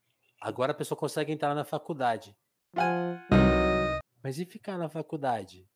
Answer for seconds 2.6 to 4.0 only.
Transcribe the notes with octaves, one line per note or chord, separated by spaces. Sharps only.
F3 F4 F#5 G#5
C2 C3 D#3 E3 F#3 D#5